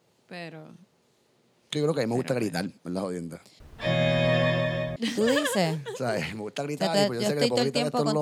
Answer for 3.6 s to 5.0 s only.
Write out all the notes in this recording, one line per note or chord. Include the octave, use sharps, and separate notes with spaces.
B2 E3 A#3 C#5 D#5 A6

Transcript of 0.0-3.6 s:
pero Yo creo que a mí me gusta gritar, en la jodienda.